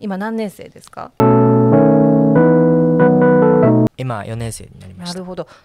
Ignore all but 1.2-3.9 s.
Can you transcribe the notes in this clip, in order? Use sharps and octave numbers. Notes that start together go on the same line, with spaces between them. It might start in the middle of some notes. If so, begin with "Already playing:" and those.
Already playing: B2 A3 C#4 A4
D#3 A3 C#4
E3 B3 D#4 B4
D#3 F#3 B3 D#4 B4
B4
A4
B2 A3 D#4 E5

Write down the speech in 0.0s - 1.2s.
今、何年生ですか？